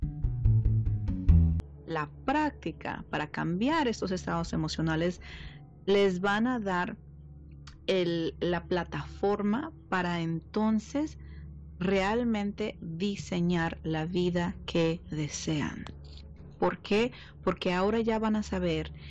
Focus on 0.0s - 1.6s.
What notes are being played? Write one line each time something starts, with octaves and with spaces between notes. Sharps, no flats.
D3
B2
A2
A2
G#2
F#2
E2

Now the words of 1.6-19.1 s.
la práctica para cambiar estos estados emocionales, les van a dar la plataforma para entonces realmente diseñar la vida que desean. ¿Por qué? Porque ahora ya van a saber